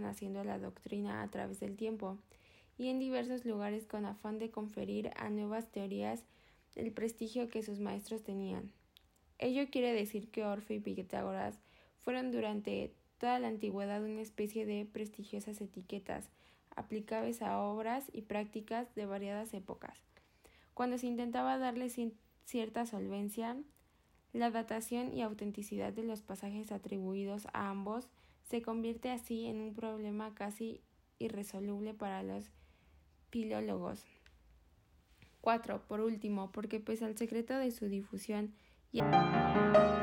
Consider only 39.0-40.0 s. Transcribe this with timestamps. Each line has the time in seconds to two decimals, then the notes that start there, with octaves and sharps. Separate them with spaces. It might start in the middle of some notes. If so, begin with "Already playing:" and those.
Already playing: D#2 D3 G#3
39.13 F3 G5
39.33 D#2
39.55 G#3
39.74 D#2 D#5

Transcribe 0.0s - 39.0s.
haciendo a la doctrina a través del tiempo, y en diversos lugares con afán de conferir a nuevas teorías el prestigio que sus maestros tenían. Ello quiere decir que Orfe y Pitágoras fueron durante toda la antigüedad una especie de prestigiosas etiquetas, aplicables a obras y prácticas de variadas épocas. Cuando se intentaba darle cierta solvencia, la datación y autenticidad de los pasajes atribuidos a ambos se convierte así en un problema casi irresoluble para los filólogos. 4. Por último, porque pese al secreto de su difusión y